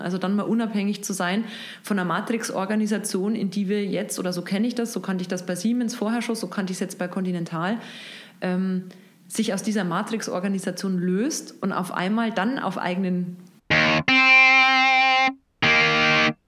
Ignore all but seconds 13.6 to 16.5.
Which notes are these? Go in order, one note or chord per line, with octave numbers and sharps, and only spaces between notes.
D#2
C4
D#3 A#3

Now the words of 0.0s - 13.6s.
Also dann mal unabhängig zu sein von einer Matrix-Organisation, in die wir jetzt, oder so kenne ich das, so kannte ich das bei Siemens vorher schon, so kannte ich es jetzt bei Continental, ähm, sich aus dieser Matrix-Organisation löst und auf einmal dann auf eigenen